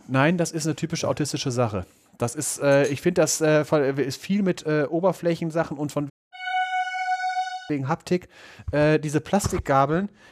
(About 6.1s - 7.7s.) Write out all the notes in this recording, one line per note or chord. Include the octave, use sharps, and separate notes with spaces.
F#5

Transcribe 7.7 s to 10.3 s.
wegen Haptik. Äh, diese Plastikgabeln,